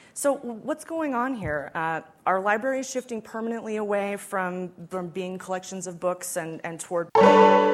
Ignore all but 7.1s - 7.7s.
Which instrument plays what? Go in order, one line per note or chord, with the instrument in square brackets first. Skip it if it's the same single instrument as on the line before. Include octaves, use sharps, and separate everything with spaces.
[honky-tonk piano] A4
C#5
G3
B4
D4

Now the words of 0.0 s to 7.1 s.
so what's going on here? Uh, are libraries shifting permanently away from, from being collections of books and, and toward